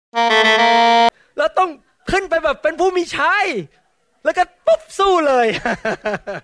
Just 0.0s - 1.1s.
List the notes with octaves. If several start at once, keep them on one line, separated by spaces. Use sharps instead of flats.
A#3
A3
A3
A#3